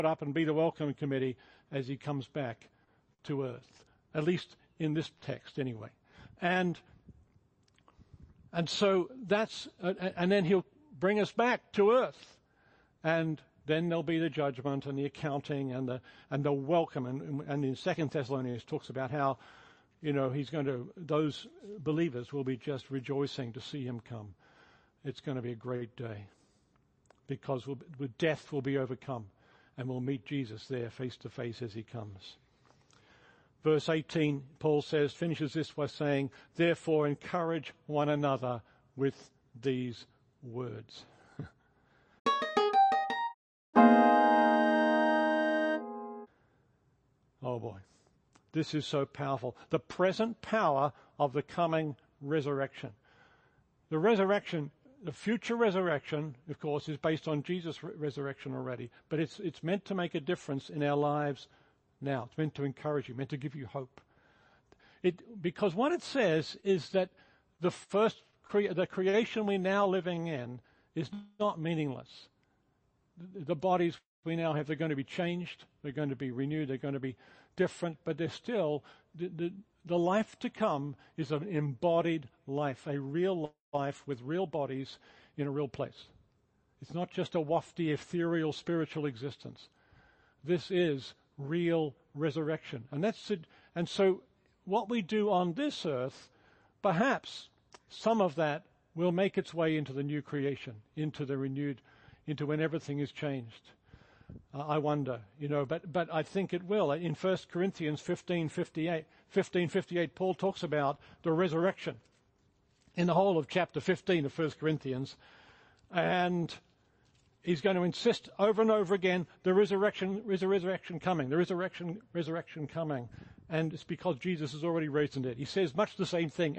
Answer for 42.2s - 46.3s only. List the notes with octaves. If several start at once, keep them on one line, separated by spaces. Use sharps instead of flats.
C#5
D#5
G#4
G5
D#5
A#5
A#3 B3 D#4 G#4 C5 F5 A#5 G6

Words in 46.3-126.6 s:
oh boy. This is so powerful. The present power of the coming resurrection. The resurrection, the future resurrection, of course, is based on Jesus' resurrection already, but it's, it's meant to make a difference in our lives now. It's meant to encourage you, meant to give you hope. It, because what it says is that the first, cre- the creation we're now living in is not meaningless. The, bodies we now have, they're going to be changed, they're going to be renewed, they're going to be different, but they're still, the, the, the life to come is an embodied life, a real life with real bodies in a real place. It's not just a wafty, ethereal, spiritual existence. This is real resurrection. And that's it. And so what we do on this earth, perhaps some of that will make its way into the new creation, into the renewed, into when everything is changed. Uh, I wonder, you know, but, but I think it will. In 1 Corinthians 15, 58, 15, 58, Paul talks about the resurrection in the whole of chapter 15 of 1 Corinthians. And he's going to insist over and over again, the resurrection, there is a resurrection coming, there is a resurrection, resurrection coming. And it's because Jesus has already raised dead. He says much the same thing